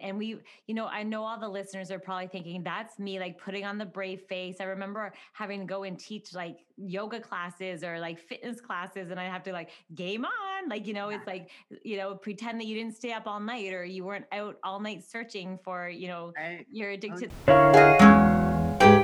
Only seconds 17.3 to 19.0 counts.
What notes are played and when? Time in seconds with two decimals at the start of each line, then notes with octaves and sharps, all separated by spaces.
17.48 D3 E4 A#4 C#5 F5
17.74 G#4 D#5 F5 F#5
17.99 E2 F#3 G#3 C#4
18.80 G#2 G4 G#4 B4 G5